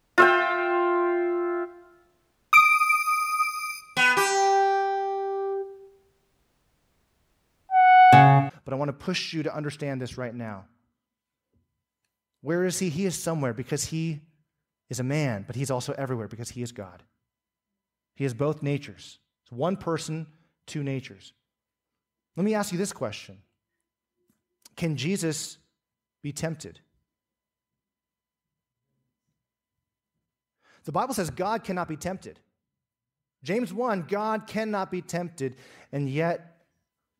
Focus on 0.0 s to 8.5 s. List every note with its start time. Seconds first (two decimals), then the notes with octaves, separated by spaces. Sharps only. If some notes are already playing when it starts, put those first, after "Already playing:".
0.18 F4 E5 G5
2.53 D#6 D7
3.97 B3
4.17 G4
7.72 F#5
8.12 C#3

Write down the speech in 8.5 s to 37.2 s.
But I want to push you to understand this right now. Where is he? He is somewhere because he is a man, but he's also everywhere because he is God. He has both natures. It's one person, two natures. Let me ask you this question Can Jesus be tempted? The Bible says God cannot be tempted. James 1, God cannot be tempted, and yet